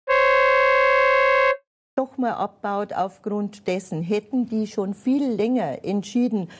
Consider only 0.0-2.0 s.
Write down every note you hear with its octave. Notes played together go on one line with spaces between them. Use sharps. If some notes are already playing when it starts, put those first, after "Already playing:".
C5 C#5